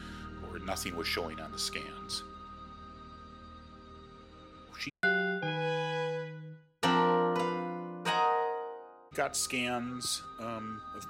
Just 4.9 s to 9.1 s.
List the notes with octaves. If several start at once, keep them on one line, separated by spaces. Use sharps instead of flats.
F#3 G4 F5 F#6
D#3 B4 G#5
F3 C4 D4 A#4
B4 F5
A#4 C5 D#5 F#5 G#5 A#5